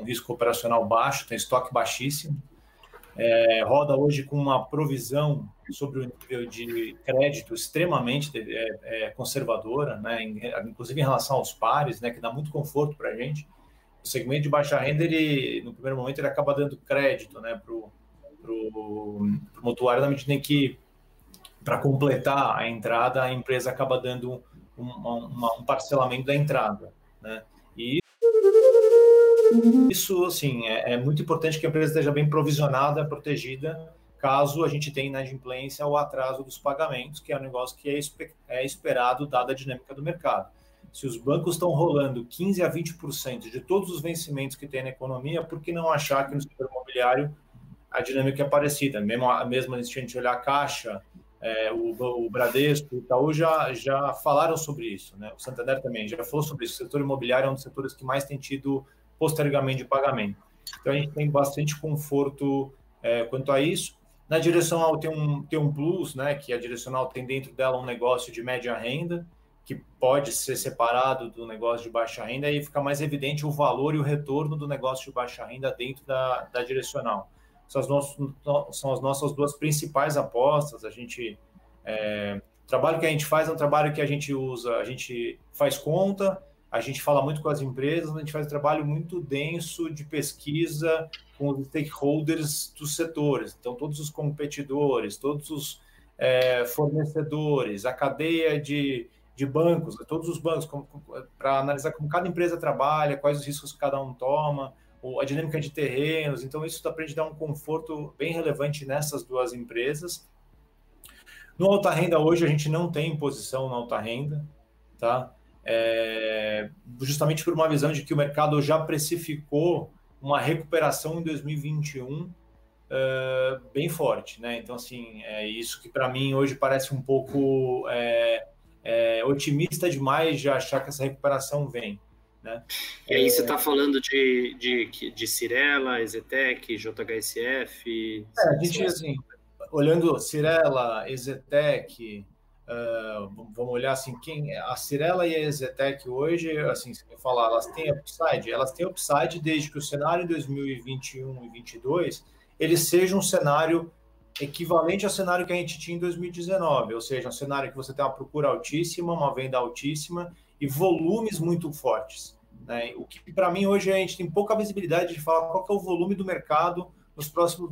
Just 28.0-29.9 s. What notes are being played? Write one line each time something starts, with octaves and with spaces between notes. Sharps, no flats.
A#4
A4
G4
A4
C5
A#4
A4
A#4
A#4
A4
A#3
A#3
C4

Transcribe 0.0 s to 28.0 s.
risco operacional baixo, tem estoque baixíssimo. é, roda hoje com uma provisão sobre o nível de crédito extremamente é, é, conservadora, né, inclusive em relação aos pares, né, que dá muito conforto para a gente. O segmento de baixa renda, ele, no primeiro momento, ele acaba dando crédito né, para o mutuário, na medida em que, para completar a entrada, a empresa acaba dando um, uma, um parcelamento da entrada. Né? E